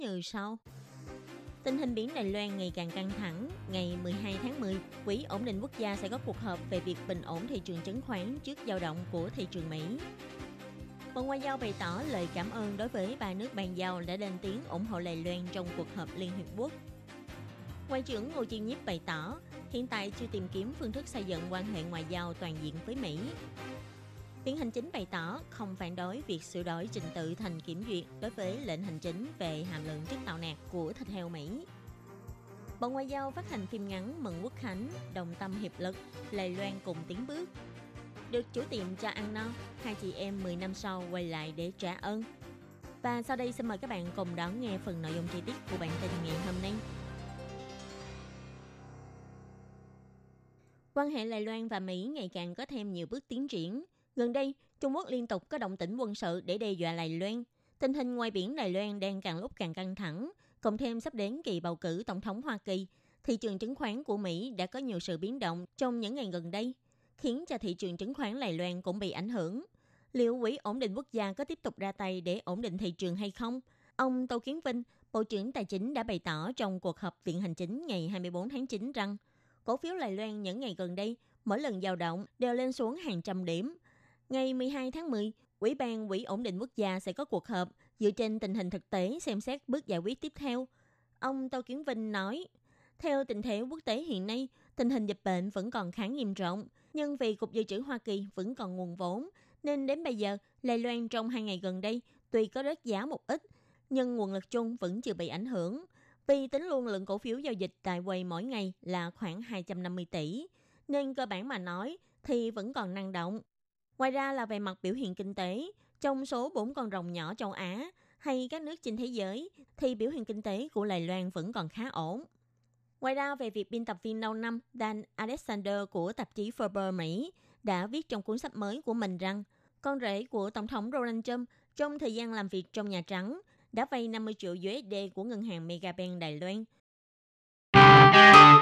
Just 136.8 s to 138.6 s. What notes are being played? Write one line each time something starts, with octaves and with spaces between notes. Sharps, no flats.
C2 D3 G4
G#3 G4
D3 A4 D#6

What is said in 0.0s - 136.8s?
như sau. Tình hình biển Đài Loan ngày càng căng thẳng. Ngày 12 tháng 10, Quỹ ổn định quốc gia sẽ có cuộc họp về việc bình ổn thị trường chứng khoán trước dao động của thị trường Mỹ. Bộ Ngoại giao bày tỏ lời cảm ơn đối với ba nước bàn giao đã lên tiếng ủng hộ Đài Loan trong cuộc họp Liên Hiệp Quốc. Ngoại trưởng Ngô Chiên Nhiếp bày tỏ, hiện tại chưa tìm kiếm phương thức xây dựng quan hệ ngoại giao toàn diện với Mỹ. Viện hành chính bày tỏ không phản đối việc sửa đổi trình tự thành kiểm duyệt đối với lệnh hành chính về hàm lượng chất tạo nạc của thịt heo Mỹ. Bộ Ngoại giao phát hành phim ngắn mừng quốc khánh, đồng tâm hiệp lực, Lầy Loan cùng tiến bước. Được chủ tiệm cho ăn no, hai chị em 10 năm sau quay lại để trả ơn. Và sau đây xin mời các bạn cùng đón nghe phần nội dung chi tiết của bản tin ngày hôm nay. Quan hệ Lài Loan và Mỹ ngày càng có thêm nhiều bước tiến triển. Gần đây, Trung Quốc liên tục có động tĩnh quân sự để đe dọa Đài Loan. Tình hình ngoài biển Đài Loan đang càng lúc càng căng thẳng, cộng thêm sắp đến kỳ bầu cử tổng thống Hoa Kỳ, thị trường chứng khoán của Mỹ đã có nhiều sự biến động trong những ngày gần đây, khiến cho thị trường chứng khoán Đài Loan cũng bị ảnh hưởng. Liệu Quỹ ổn định quốc gia có tiếp tục ra tay để ổn định thị trường hay không? Ông Tô Kiến Vinh, Bộ trưởng Tài chính đã bày tỏ trong cuộc họp Viện Hành Chính ngày 24 tháng 9 rằng cổ phiếu Đài Loan những ngày gần đây mỗi lần dao động đều lên xuống hàng trăm điểm. Ngày 12 tháng 10, Ủy ban Quỹ ổn định quốc gia sẽ có cuộc họp dựa trên tình hình thực tế xem xét bước giải quyết tiếp theo. Ông Tô Kiến Vinh nói, theo tình thế quốc tế hiện nay, tình hình dịch bệnh vẫn còn khá nghiêm trọng, nhưng vì Cục Dự trữ Hoa Kỳ vẫn còn nguồn vốn, nên đến bây giờ, Đài Loan trong hai ngày gần đây tuy có rớt giá một ít, nhưng nguồn lực chung vẫn chưa bị ảnh hưởng. Vì tính luôn lượng cổ phiếu giao dịch tại quầy mỗi ngày là khoảng 250 tỷ, nên cơ bản mà nói thì vẫn còn năng động. Ngoài ra là về mặt biểu hiện kinh tế, trong số 4 con rồng nhỏ châu Á hay các nước trên thế giới thì biểu hiện kinh tế của Đài Loan vẫn còn khá ổn. Ngoài ra về việc biên tập viên lâu năm Dan Alexander của tạp chí Forbes Mỹ đã viết trong cuốn sách mới của mình rằng con rể của Tổng thống Donald Trump trong thời gian làm việc trong Nhà Trắng đã vay 50 triệu USD của ngân hàng Megabank Đài Loan,